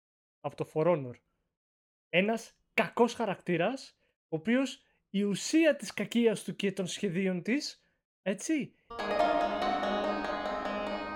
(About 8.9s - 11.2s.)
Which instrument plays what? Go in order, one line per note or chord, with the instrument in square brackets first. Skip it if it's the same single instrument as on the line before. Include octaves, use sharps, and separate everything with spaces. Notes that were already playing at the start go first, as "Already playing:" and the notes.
Already playing: [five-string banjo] A#3
D#3 G#3 G#4
D#5
D#4 F4 F5
G#3
C4 F#4 F#5
G#3
D#4
G#3
C4
G#3
D#4